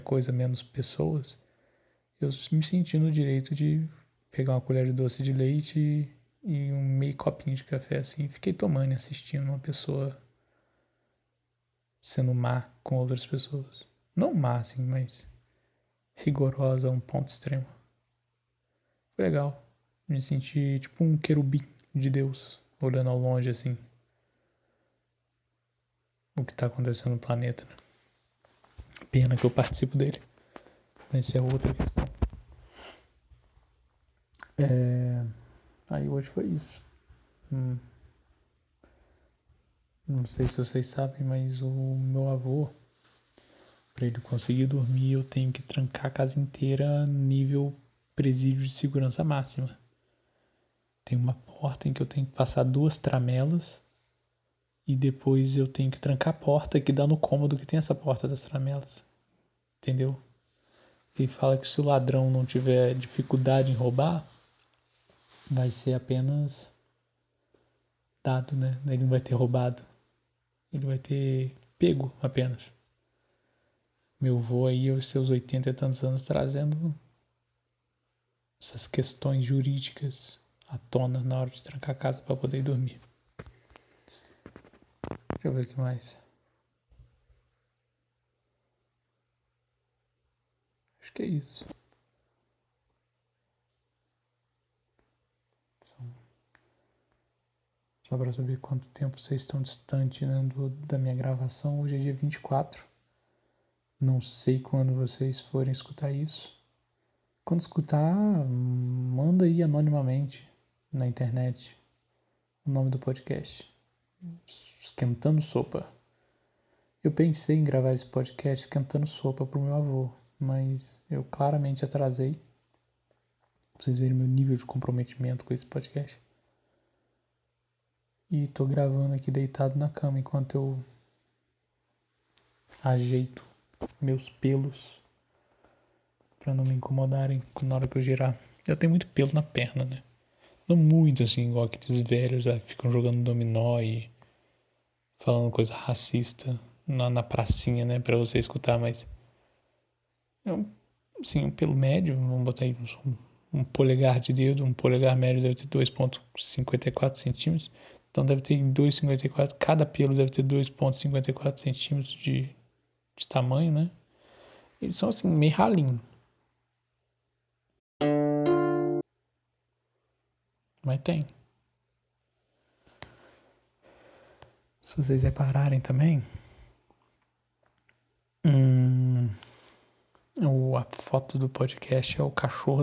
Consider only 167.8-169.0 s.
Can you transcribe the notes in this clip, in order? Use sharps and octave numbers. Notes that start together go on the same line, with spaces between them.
D3
F4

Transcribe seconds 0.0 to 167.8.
coisa menos pessoas, eu me senti no direito de pegar uma colher de doce de leite e um meio copinho de café assim. Fiquei tomando e assistindo uma pessoa sendo má com outras pessoas. Não má assim, mas rigorosa a um ponto extremo. Foi legal. Me senti tipo um querubim de Deus, olhando ao longe assim. O que está acontecendo no planeta, né? Pena que eu participo dele. Mas isso é outra questão. É... Aí hoje foi isso. Hum. Não sei se vocês sabem, mas o meu avô, para ele conseguir dormir, eu tenho que trancar a casa inteira nível presídio de segurança máxima. Tem uma porta em que eu tenho que passar duas tramelas e depois eu tenho que trancar a porta que dá no cômodo que tem essa porta das tramelas. Entendeu? Ele fala que se o ladrão não tiver dificuldade em roubar, vai ser apenas dado, né? Ele não vai ter roubado. Ele vai ter pego apenas. Meu avô aí, aos seus 80 e tantos anos, trazendo essas questões jurídicas à tona na hora de trancar a casa para poder dormir. Deixa eu ver o que mais. Acho que é isso. Só para saber quanto tempo vocês estão distante né, do, da minha gravação. Hoje é dia 24. Não sei quando vocês forem escutar isso. Quando escutar, manda aí anonimamente na internet o nome do podcast. Esquentando Sopa. Eu pensei em gravar esse podcast esquentando sopa pro meu avô, mas eu claramente atrasei. Pra vocês verem meu nível de comprometimento com esse podcast. E tô gravando aqui deitado na cama enquanto eu ajeito meus pelos para não me incomodarem na hora que eu girar. Eu tenho muito pelo na perna, né? Não muito assim, igual aqueles velhos que ficam jogando dominó e falando coisa racista na, na pracinha, né? Pra você escutar, mas. É um, assim, um pelo médio, vamos botar aí um, um polegar de dedo, um polegar médio deve ter 2,54 centímetros. Então deve ter 2,54, cada pelo deve ter 2,54 centímetros de, de tamanho, né? Eles são assim, meio ralinho.